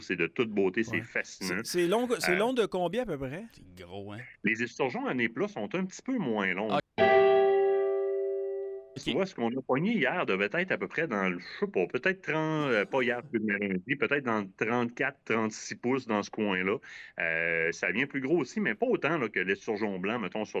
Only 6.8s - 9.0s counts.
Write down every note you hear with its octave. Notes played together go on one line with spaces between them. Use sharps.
G4 C#5 E5 G5